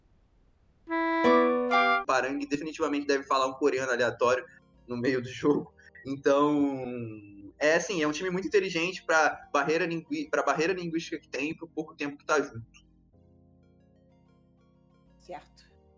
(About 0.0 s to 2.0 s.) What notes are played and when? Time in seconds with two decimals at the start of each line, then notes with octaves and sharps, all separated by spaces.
0.90 E4
1.24 B3 D5 C#6 D6
1.71 G4 F5 D6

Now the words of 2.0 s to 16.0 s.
Parang definitivamente deve falar um coreano aleatório no meio do jogo. Então, é assim, é um time muito inteligente para barreira, lingui barreira linguística que tem e pro pouco tempo que tá junto. Certo.